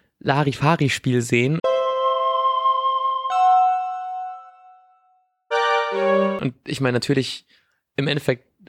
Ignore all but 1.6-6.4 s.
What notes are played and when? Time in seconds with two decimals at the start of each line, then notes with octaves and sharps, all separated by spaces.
1.64 C5 E5 C6
3.30 F#5 E6
5.50 A#4 D5 G5 A#5 D6 F#6
5.91 G3 C#5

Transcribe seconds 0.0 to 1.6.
Larifari-Spiel sehen.